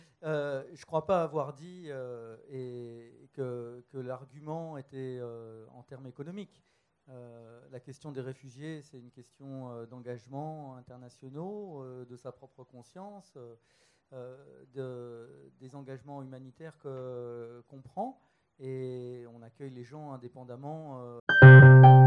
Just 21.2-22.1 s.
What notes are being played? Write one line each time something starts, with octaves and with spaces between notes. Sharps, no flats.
G6
C3
C3
G5